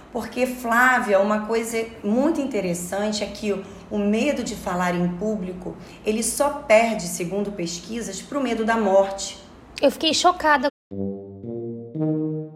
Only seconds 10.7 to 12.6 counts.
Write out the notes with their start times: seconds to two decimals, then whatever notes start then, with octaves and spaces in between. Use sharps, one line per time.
10.91 G2
11.43 A#2
11.95 D#3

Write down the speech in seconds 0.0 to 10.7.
porque, Flávia, uma coisa muito interessante é que o medo de falar em público, ele só perde, segundo pesquisas, para o medo da morte. Eu fiquei chocada